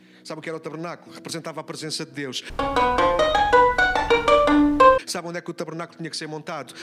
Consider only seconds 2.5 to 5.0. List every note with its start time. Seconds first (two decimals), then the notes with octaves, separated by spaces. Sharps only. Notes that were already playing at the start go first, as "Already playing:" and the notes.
2.59 C#4
2.76 B3
2.98 F3
3.19 D#5
3.35 G#5
3.53 B4
3.78 F#5
3.95 A5
4.10 A#4
4.28 D5
4.47 D4
4.80 C5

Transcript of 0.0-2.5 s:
Sabe o que era o tabernáculo? Representava a presença de Deus.